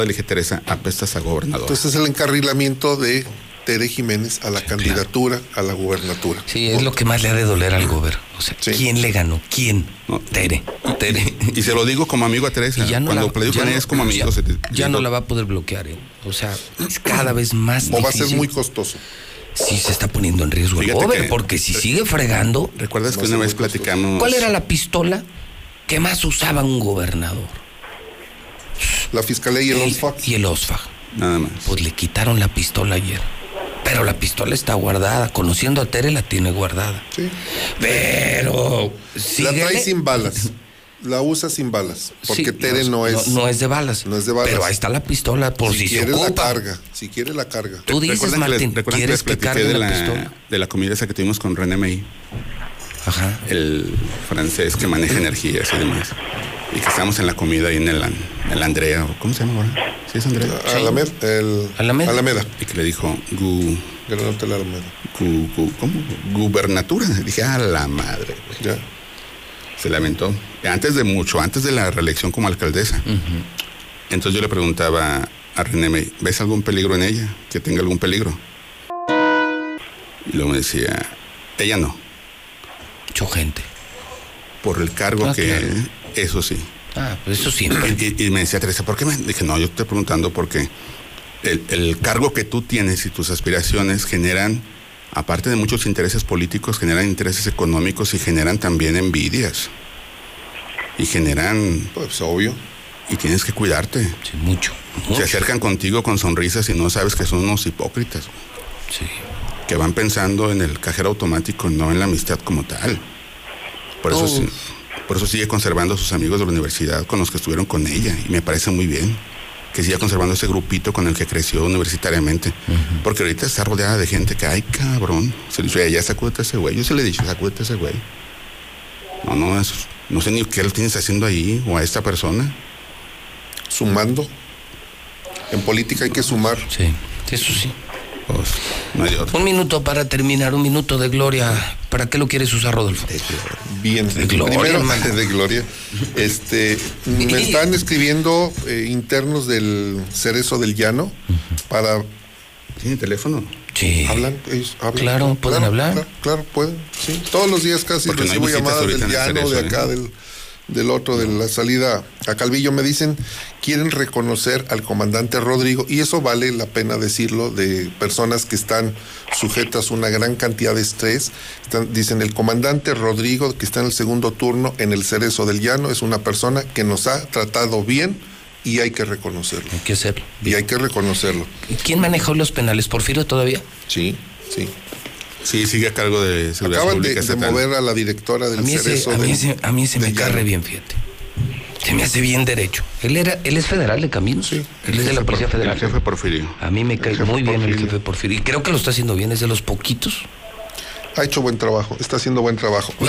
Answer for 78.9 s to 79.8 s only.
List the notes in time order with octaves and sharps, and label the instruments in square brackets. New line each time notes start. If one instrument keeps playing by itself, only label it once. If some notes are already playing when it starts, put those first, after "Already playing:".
Already playing: [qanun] F4
[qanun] D#4 [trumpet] B4